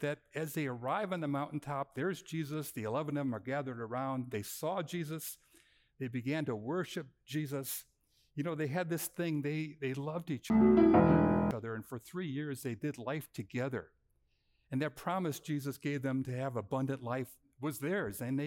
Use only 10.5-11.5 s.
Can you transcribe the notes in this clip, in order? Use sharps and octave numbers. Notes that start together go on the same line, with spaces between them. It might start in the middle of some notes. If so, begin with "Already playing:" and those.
Already playing: C2 A3
B2
E4
E1
D3